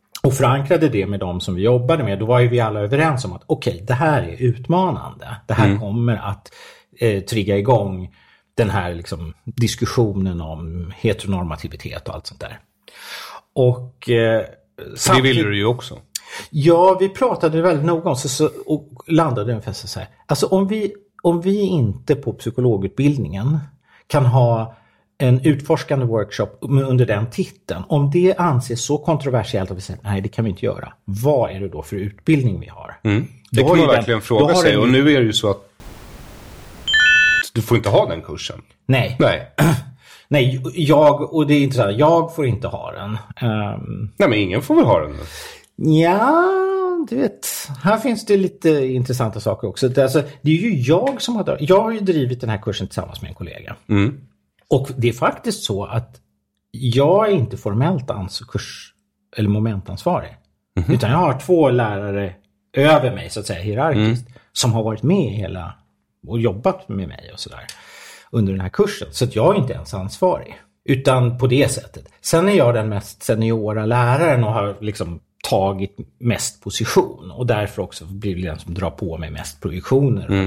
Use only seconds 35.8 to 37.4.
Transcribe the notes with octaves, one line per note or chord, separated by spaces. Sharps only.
G7
A6
F#6
E7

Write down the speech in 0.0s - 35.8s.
och förankrade det med de som vi jobbade med, då var ju vi alla överens om att okej, okay, det här är utmanande. Det här mm. kommer att eh, trigga igång den här liksom, diskussionen om heteronormativitet och allt sånt där. Och eh, Det ville du ju också. Ja, vi pratade väldigt noga om så, och landade ungefär så här. Alltså om vi, om vi inte på psykologutbildningen kan ha en utforskande workshop under den titeln. Om det anses så kontroversiellt att vi säger nej det kan vi inte göra. Vad är det då för utbildning vi har? Mm. Det då kan man verkligen den, fråga sig och nu är det ju så att